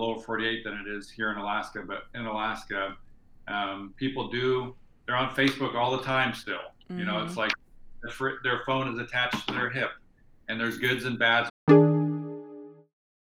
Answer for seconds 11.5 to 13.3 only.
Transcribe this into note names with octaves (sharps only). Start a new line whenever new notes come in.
D#3 D4 G#4